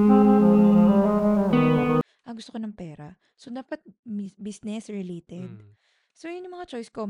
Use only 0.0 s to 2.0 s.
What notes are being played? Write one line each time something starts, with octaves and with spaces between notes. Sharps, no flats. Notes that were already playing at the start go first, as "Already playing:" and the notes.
Already playing: G#3
C4
C4
F3
F3
F3
G3
G#3
G#3
G3
D#3 B3
D3
D#3